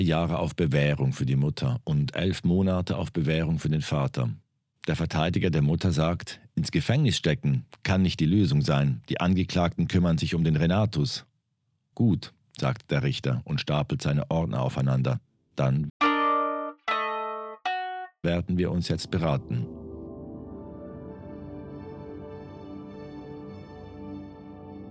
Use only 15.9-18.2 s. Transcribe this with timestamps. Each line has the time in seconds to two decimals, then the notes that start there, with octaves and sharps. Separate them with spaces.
16.01 D4 A#4 D#5
16.88 A3 D#5
17.65 F#4